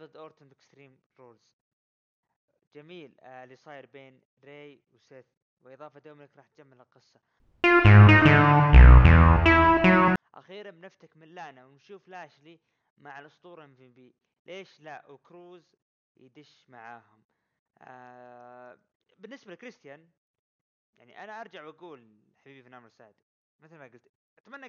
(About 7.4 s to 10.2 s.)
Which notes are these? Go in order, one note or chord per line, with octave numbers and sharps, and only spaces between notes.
F4
G#2
D#4
D3
B1
E2
E4
F#3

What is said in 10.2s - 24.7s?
أخيرا بنفتك من لانا ونشوف لاشلي مع الأسطورة MVP. ليش لا وكروز يدش معاهم؟ آه بالنسبة لكريستيان يعني أنا أرجع وأقول حبيبي فنان سعد مثل ما قلت أتمنى